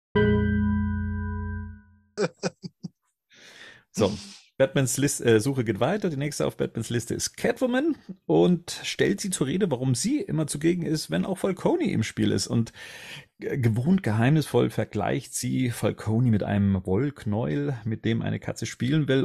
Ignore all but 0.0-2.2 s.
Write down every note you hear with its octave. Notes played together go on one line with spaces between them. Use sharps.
A#1 F2 G#3 B5 F#6 G6